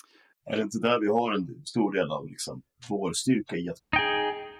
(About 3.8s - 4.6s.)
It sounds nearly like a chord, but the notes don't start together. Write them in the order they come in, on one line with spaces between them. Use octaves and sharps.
D#4 G5 G#4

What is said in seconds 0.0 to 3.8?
Är det inte där vi har en stor del av liksom, vår styrka i att